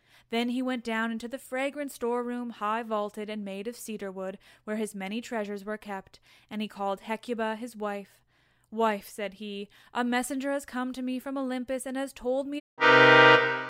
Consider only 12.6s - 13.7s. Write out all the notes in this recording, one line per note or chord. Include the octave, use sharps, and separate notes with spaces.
C3 D#4 G4 A#4 B4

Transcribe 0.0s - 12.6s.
Then he went down into the fragrant storeroom, high vaulted and made of cedar wood, where his many treasures were kept, and he called Hecuba his wife. Wife, said he, a messenger has come to me from Olympus and has told me